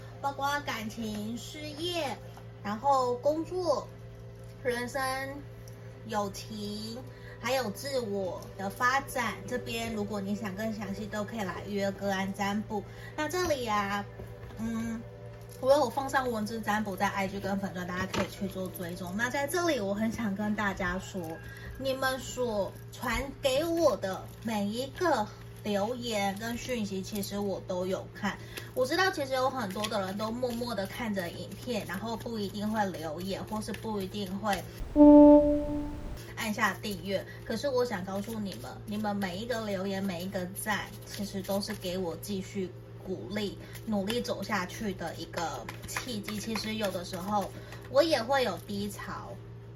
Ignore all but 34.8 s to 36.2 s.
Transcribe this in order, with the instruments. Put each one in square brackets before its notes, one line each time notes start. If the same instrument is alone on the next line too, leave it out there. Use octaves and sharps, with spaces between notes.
[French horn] D4